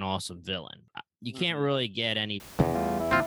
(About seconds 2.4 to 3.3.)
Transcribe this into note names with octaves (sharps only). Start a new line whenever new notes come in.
E2 B2 D3 D#3
G3 A3 F4
E4
A#1 D#2 C4 F4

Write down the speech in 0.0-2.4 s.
awesome villain. You can't Mhm. really get any